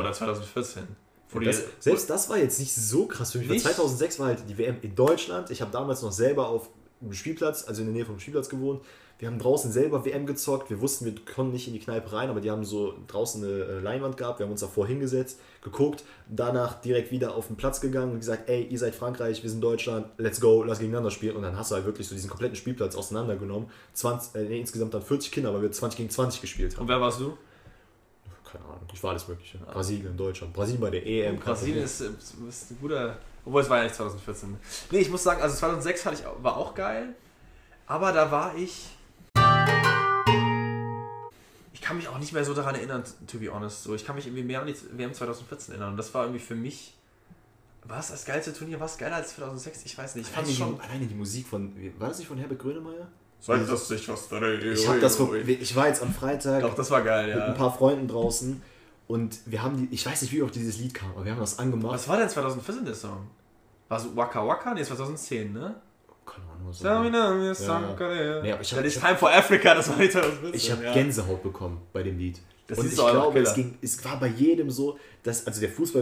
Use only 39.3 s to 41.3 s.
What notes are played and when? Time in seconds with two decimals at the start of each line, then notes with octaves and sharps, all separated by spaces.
39.36 A#2 D#3 G4 D5 E5
39.66 G#4 A#4
39.84 G4 C6 F#6
40.27 A#2 G#4 A#4 A#5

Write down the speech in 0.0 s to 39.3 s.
oder 2014. Wo die, das, selbst das war jetzt nicht so krass für mich. weil Nicht? 2006 war halt die WM in Deutschland. Ich habe damals noch selber auf Spielplatz, also in der Nähe vom Spielplatz gewohnt. Wir haben draußen selber WM gezockt. Wir wussten, wir konnten nicht in die Kneipe rein, aber die haben so draußen eine äh, Leinwand gehabt. Wir haben uns davor hingesetzt, geguckt, danach direkt wieder auf den Platz gegangen und gesagt, ey, ihr seid Frankreich, wir sind Deutschland, let's go, lass gegeneinander spielen. Und dann hast du halt wirklich so diesen kompletten Spielplatz auseinandergenommen. 20, äh, nee, insgesamt dann 40 Kinder, weil wir 20 gegen 20 gespielt haben. und wer warst du? Keine Ahnung, ich war alles Mögliche. Brasilien, Deutschland. Brasilien bei der EM. Brasilien ist, ist ein guter. Obwohl es war ja nicht 2014. Nee, ich muss sagen, also 2006 hatte ich, auch- war auch geil. Aber da war ich.